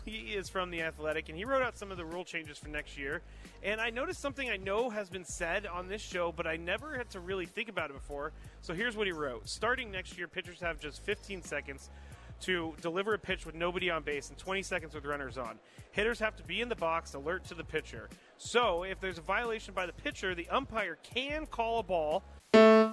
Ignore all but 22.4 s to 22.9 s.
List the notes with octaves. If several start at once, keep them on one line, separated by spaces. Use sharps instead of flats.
A3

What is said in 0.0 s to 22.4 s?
He is from the Athletic, and he wrote out some of the rule changes for next year. And I noticed something I know has been said on this show, but I never had to really think about it before. So here's what he wrote: Starting next year, pitchers have just 15 seconds to deliver a pitch with nobody on base and 20 seconds with runners on. Hitters have to be in the box, alert to the pitcher. So, if there's a violation by the pitcher, the umpire can call a ball,